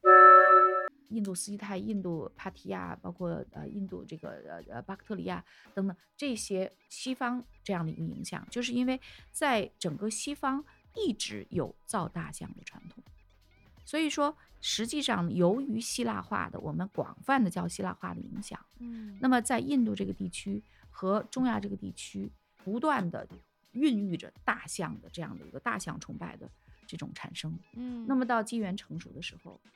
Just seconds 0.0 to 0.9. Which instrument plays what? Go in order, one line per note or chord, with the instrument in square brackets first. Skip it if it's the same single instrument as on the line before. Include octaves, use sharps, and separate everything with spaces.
[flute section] F#4 C#5 D5 E6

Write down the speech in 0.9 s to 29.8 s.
印度斯基泰、印度帕提亚，包括呃印度这个呃呃巴克特里亚等等这些西方这样的一个影响，就是因为在整个西方一直有造大象的传统。所以说，实际上由于希腊化的我们广泛的叫希腊化的影响，嗯，那么在印度这个地区和中亚这个地区，不断的孕育着大象的这样的一个大象崇拜的这种产生，嗯，那么到机缘成熟的时候，